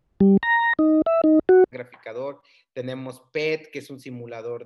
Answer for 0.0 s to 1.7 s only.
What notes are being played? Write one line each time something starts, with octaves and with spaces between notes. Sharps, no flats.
G3
A#5
D#4
E5
D#4
F#4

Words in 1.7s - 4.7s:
graficador, tenemos PET, que es un simulador